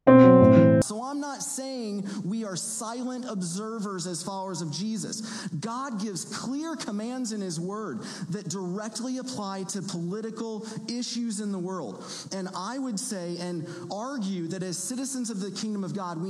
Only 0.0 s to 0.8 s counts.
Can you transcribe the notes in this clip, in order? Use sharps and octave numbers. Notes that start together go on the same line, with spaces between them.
B2 C4
F#3
A2
E3